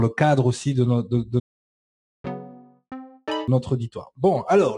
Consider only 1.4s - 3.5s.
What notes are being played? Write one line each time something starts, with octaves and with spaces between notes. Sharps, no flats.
C#3 F#3 B3
C4
D#4 A4 D5 G#5 B5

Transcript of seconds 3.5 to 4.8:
notre auditoire. Bon, alors